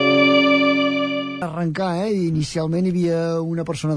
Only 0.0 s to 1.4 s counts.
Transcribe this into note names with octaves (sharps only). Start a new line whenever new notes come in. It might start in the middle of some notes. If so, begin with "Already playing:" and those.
Already playing: C#3 F#3 D5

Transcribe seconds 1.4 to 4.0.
arrencar, eh? Inicialment hi havia una persona